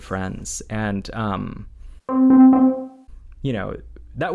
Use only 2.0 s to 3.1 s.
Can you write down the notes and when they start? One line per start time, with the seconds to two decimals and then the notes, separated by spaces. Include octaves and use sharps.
2.09 C4
2.30 C4
2.53 C4